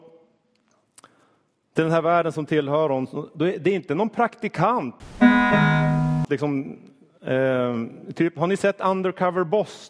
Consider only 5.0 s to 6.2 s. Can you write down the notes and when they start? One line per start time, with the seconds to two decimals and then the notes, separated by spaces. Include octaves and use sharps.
5.21 G#3 B3
5.52 D#3 G#3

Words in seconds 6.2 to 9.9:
Liksom, eh, typ, har ni sett Undercover Boss?